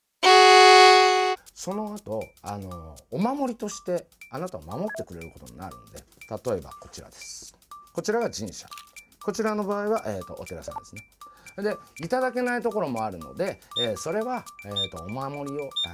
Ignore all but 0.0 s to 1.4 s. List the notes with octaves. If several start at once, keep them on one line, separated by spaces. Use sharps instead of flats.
F#4 G#4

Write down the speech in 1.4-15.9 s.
その後あのお守りとしてあなたを守ってくれることになるんで例えばこちらです。こちらが神社。こちらの場合は、えーと、お寺さんですね。でいただけないところもあるので、えー、それは、えーと、お守りを